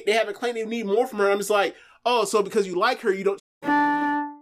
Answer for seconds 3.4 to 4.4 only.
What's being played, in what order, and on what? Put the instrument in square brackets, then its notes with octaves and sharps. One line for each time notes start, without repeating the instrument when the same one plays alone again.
[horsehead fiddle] D4